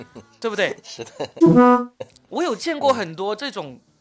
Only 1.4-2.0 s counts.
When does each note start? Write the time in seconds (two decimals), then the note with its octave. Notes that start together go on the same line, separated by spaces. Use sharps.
1.41 E4
1.47 E3
1.54 B3